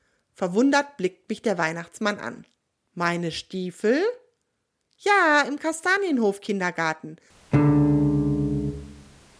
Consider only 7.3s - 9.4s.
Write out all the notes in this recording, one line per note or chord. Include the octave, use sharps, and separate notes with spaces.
C#2 D3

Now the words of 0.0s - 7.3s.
Verwundert blickt mich der Weihnachtsmann an. Meine Stiefel? Ja, im Kastanienhof Kindergarten.